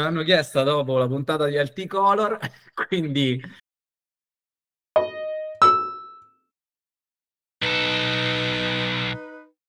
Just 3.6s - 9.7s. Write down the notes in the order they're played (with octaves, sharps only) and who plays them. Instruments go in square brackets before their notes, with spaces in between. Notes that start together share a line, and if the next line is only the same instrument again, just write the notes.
[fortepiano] D#5
E6
[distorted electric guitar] B1 A4 [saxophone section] D#4 B4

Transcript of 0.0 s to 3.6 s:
l'hanno chiesta dopo la puntata di Alticolor, quindi